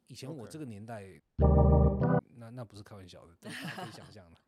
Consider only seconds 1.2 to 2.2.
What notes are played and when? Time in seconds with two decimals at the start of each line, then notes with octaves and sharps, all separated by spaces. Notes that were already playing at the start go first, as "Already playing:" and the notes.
1.39 D2 C3 D#3 G3
2.00 C3 E3 G3 B3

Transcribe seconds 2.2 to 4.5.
那那不是开玩笑的，大家可以想象的。